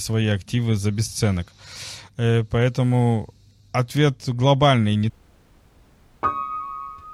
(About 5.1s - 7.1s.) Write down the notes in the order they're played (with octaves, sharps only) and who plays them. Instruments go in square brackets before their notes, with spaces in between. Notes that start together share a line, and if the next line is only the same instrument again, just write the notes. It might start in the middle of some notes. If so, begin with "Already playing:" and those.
[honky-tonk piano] C#6 D#6